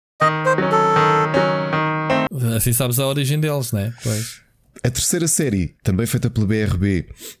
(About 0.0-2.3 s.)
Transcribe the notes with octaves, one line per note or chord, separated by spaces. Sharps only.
D#3 D#5
C5
F#3 C#4
A4
D#3
F#3 C#4
D#3
A3 C4